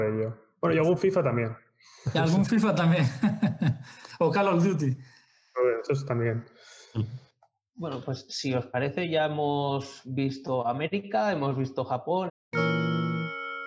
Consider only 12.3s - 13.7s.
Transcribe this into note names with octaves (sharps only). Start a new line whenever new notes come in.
A#2 E3 C#4 A#4 E6 F6 C#7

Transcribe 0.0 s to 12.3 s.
ello. Bueno, y algún FIFA también. Y algún FIFA también. o Call of Duty. Eso también. Bueno, pues si os parece, ya hemos visto América, hemos visto Japón,